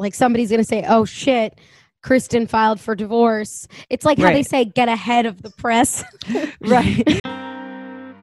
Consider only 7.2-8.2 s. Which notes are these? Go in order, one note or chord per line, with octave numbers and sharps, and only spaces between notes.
G2 C4 A#4 A#5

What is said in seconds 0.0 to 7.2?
Like somebody's going to say, "Oh shit, Kristen filed for divorce." It's like how they say, "Get ahead of the press." right